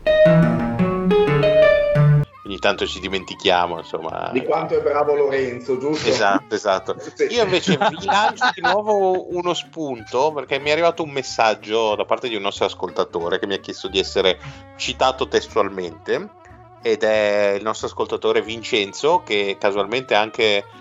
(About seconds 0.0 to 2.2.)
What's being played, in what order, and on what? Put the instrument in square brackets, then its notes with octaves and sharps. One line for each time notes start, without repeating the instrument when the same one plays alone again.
[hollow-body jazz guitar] D#5
E3
A#2
A#2
F#3
G#4
D3
D#5
D5
D3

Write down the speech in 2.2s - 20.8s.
ogni tanto ci dimentichiamo, insomma. Di quanto è bravo Lorenzo, giusto? Esatto, esatto. Io invece vi lancio di nuovo uno spunto perché mi è arrivato un messaggio da parte di un nostro ascoltatore che mi ha chiesto di essere citato testualmente ed è il nostro ascoltatore Vincenzo che casualmente anche